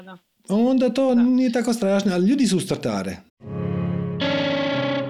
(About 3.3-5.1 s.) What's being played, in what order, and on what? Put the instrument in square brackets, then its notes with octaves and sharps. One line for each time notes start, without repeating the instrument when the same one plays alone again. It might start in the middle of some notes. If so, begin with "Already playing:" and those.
[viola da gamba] F2 G#2 C#3
[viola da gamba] D#3 [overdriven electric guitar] C#4 D4
[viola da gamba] C3 G#3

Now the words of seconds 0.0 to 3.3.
da. Onda to da. nije tako strašno, ali ljudi su startare.